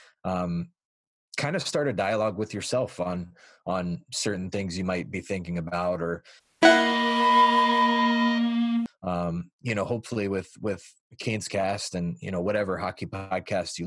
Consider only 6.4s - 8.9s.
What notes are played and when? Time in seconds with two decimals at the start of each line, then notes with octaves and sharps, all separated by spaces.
6.63 A#3 E4 D#5 F#5 B5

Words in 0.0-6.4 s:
um, kind of start a dialogue with yourself on on certain things you might be thinking about or